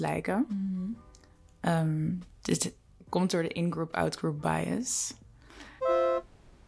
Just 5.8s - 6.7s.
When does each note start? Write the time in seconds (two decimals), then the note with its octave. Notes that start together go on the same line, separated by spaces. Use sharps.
5.81 C5
5.85 E5
5.88 F4